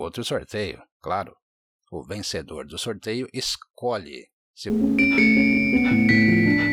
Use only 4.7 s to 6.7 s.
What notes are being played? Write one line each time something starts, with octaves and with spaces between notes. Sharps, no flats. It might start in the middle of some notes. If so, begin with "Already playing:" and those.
Already playing: A3 B3 G#4
C#4
C#4 D7
A3 C#7
C#4
C#4
B3
A2
A2 B6
F3
D4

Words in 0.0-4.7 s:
outro sorteio, claro. O vencedor do sorteio escolhe se